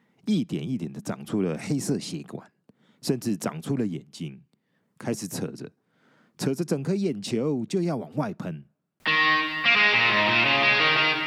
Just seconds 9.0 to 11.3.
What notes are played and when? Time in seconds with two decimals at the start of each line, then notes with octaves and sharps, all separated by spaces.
9.08 D#3
9.66 A#3
9.76 G#3
9.94 A#2
10.11 G#2
10.28 A#2
10.46 C#3
10.62 G#3
10.80 D#3
10.97 D#3